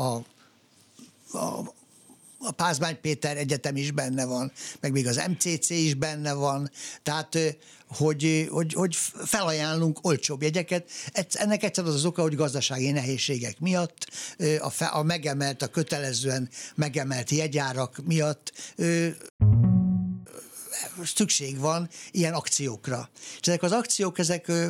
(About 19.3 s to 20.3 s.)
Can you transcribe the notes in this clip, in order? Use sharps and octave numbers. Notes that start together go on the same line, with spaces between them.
G#2
A#2
F#3